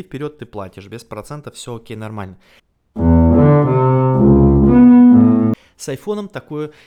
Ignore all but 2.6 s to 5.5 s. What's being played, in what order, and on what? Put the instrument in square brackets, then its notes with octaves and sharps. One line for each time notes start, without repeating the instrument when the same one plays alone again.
[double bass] E2
D3
C3
C#2
B3
A2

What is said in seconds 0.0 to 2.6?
вперед ты платишь. Без процентов все окей, нормально.